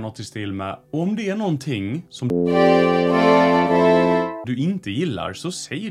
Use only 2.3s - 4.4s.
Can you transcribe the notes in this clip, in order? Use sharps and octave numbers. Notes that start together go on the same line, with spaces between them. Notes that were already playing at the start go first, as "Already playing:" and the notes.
Already playing: F2
C4 G4 D5
A3 C4 F4 A4 D5
F2 E4 A4 C5 E5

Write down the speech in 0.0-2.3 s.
något i stil med om det är någonting som